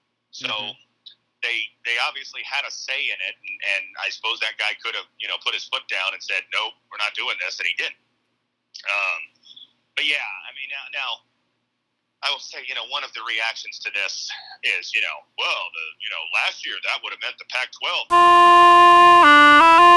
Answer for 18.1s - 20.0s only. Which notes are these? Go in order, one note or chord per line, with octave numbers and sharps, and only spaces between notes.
F4
D4
E4
F4